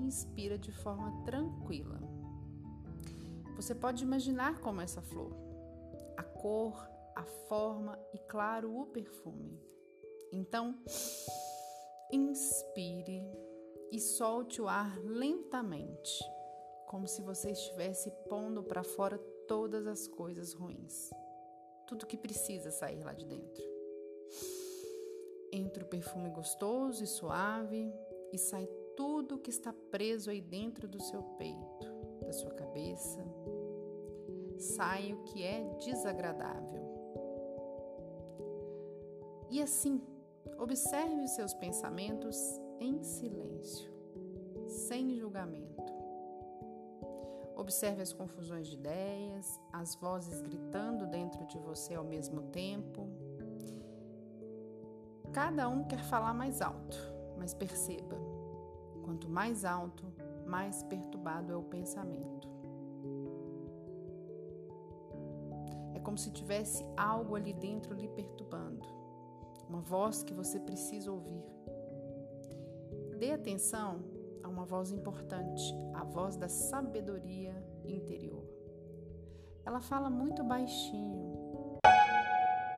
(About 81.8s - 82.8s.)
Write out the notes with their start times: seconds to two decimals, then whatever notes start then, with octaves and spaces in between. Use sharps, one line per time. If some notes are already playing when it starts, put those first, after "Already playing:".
81.84 F#5 G#5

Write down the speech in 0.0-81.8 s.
inspira de forma tranquila. Você pode imaginar como essa flor, a cor, a forma e, claro, o perfume. Então, inspire e solte o ar lentamente, como se você estivesse pondo para fora todas as coisas ruins, tudo que precisa sair lá de dentro. Entra o perfume gostoso e suave e sai tudo que está preso aí dentro do seu peito, da sua cabeça. Sai o que é desagradável. E assim, observe os seus pensamentos em silêncio, sem julgamento. Observe as confusões de ideias, as vozes gritando dentro de você ao mesmo tempo Cada um quer falar mais alto, mas perceba: quanto mais alto, mais perturbado é o pensamento. É como se tivesse algo ali dentro lhe perturbando, uma voz que você precisa ouvir. Dê atenção a uma voz importante, a voz da sabedoria interior. Ela fala muito baixinho,